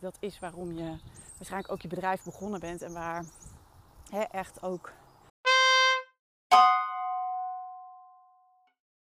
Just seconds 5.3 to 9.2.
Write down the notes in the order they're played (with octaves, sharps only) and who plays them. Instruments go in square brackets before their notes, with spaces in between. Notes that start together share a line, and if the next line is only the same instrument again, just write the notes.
[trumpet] C5
[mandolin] F#5 C6 D#6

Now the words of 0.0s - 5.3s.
Dat is waarom je waarschijnlijk ook je bedrijf begonnen bent. En waar echt ook,